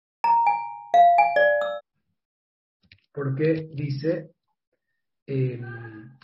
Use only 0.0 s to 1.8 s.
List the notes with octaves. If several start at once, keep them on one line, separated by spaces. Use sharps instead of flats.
A#5
G#5
F5
G#5
D5
E6